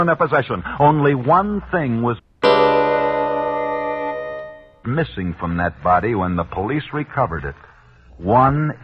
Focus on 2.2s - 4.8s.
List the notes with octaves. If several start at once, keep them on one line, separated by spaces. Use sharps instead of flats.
C#2 D4 G4 B4 D#5